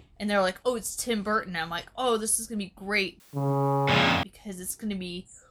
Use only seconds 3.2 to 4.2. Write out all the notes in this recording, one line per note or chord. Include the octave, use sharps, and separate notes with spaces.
C#3
F2 A#2